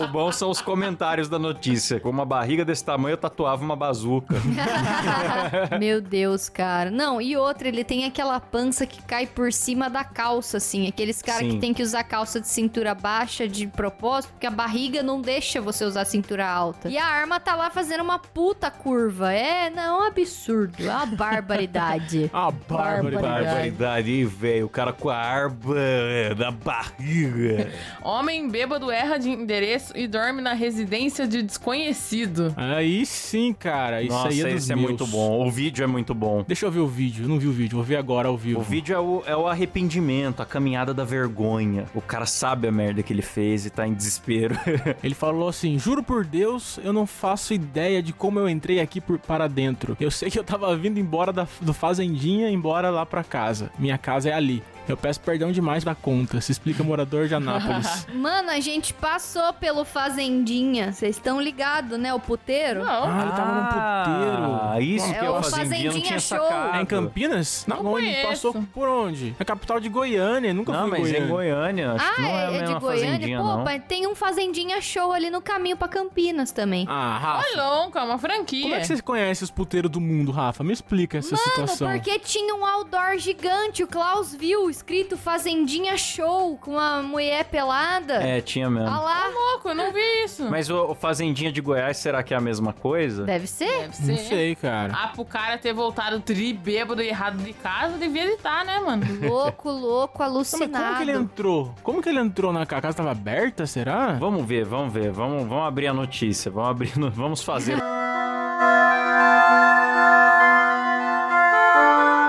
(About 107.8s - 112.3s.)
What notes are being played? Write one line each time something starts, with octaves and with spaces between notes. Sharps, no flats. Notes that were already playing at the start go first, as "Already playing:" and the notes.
Already playing: B3 E5
F4
B3 E5
G5
F4
A5
B3
F4
B3 C6
B5
F4
A5
F4 F5
A4
D4 A4
B4